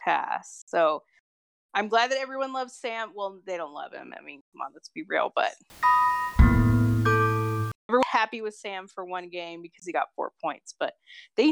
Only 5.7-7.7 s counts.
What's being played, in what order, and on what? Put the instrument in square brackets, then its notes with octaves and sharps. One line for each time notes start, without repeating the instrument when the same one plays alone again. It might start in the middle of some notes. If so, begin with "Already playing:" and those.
[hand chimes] B5 D#6 A#6
[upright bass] A2 [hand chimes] A#3 B3
[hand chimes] A4 D6 G6